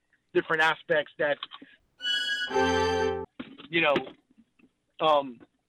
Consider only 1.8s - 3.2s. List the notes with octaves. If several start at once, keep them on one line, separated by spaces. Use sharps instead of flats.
F#6 G#6
F2 C4 G4 A4 G6